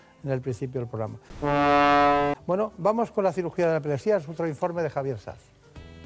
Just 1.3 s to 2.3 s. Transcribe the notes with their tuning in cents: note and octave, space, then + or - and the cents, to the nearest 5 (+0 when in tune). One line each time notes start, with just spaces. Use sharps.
D3 -35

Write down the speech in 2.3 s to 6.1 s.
Bueno, vamos con la cirugía de la epilepsia, es otro informe de Javier Saz.